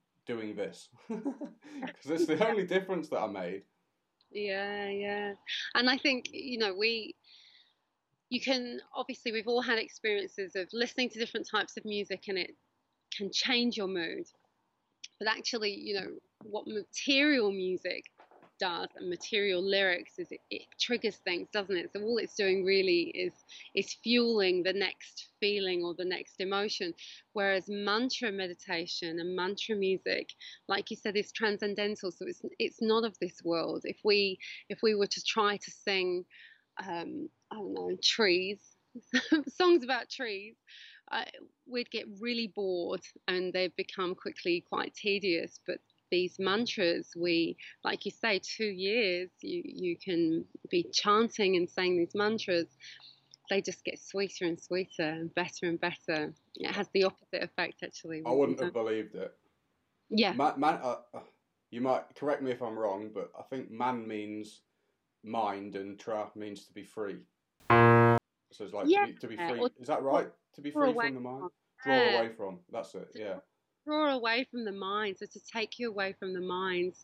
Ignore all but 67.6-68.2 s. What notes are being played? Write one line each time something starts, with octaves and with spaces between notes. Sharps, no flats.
A#2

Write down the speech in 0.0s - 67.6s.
doing this because it's the only difference that I made. Yeah, yeah. And I think, you know, we, you can, obviously, we've all had experiences of listening to different types of music and it can change your mood. But actually, you know, what material music does and material lyrics is it, it, triggers things doesn't it? So all it's doing really is is fueling the next feeling or the next emotion. Whereas mantra meditation and mantra music like you said is transcendental. So it's it's not of this world. If we if we were to try to sing um, i don't know trees songs about trees uh, we'd get really bored and they've become quickly quite tedious but these mantras we like you say two years you you can be chanting and saying these mantras they just get sweeter and sweeter and better and better. It has the opposite effect, actually. I wouldn't have believed it. Yeah. Man, man uh, you might correct me if I'm wrong, but I think man means mind and tra means to be free.